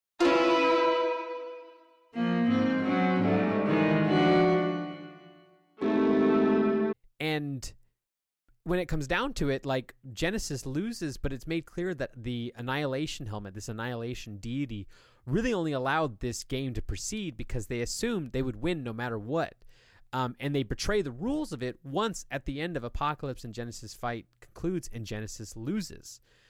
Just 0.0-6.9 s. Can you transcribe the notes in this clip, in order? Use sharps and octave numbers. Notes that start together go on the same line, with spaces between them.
C#4 E4 F4 B4
F3 A#3
G#2 C4
F#3 C4 C#4
G#2 G3 A3
D#3 E3 G#3
F3 D4 F#4
G#1 A3 G4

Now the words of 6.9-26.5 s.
and when it comes down to it, like Genesis loses, but it's made clear that the Annihilation helmet, this Annihilation deity, really only allowed this game to proceed because they assumed they would win no matter what. Um, and they betray the rules of it once at the end of Apocalypse and Genesis fight concludes and Genesis loses.